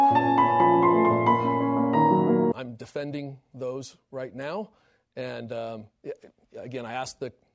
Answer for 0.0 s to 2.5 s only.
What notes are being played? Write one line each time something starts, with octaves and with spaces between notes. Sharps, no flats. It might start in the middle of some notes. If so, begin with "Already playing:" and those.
Already playing: C#4 G#5
A#2
A5
C#4
B5
C#4
F3 B5
F3
C6
A3
C6
A#2
A#3 B5
C#4
C#4
A#3
D#3 A#5
F#3
A#3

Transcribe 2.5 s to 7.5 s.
I'm defending those right now. And um, again, I asked the